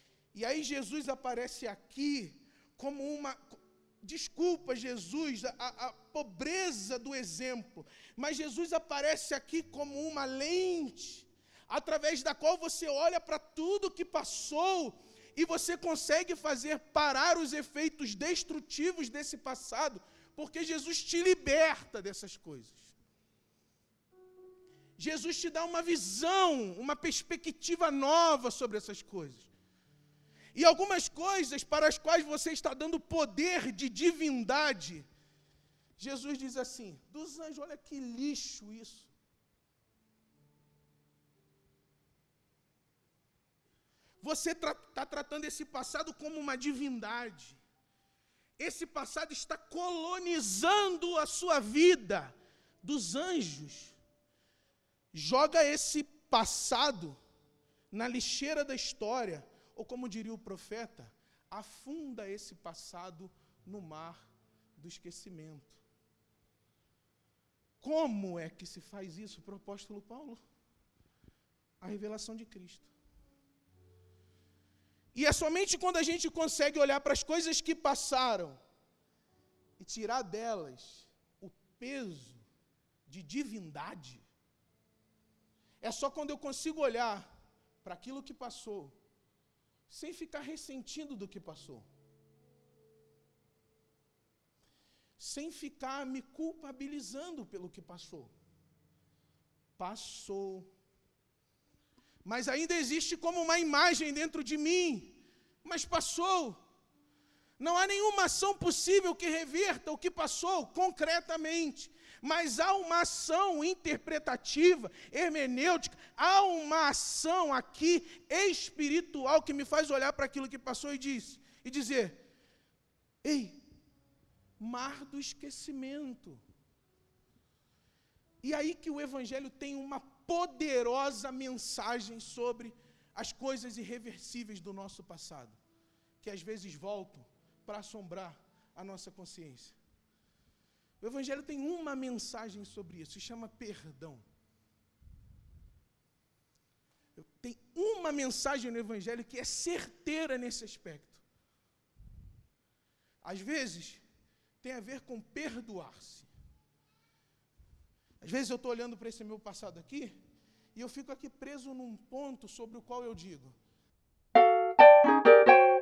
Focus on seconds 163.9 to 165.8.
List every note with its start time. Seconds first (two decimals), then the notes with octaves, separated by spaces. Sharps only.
164.35 F#4 A4 F5
164.79 D5 G5 A5
165.04 C#4 D#4 G#4
165.25 G4 G#4 A#4 D5
165.46 F#4 C5 C#5 G5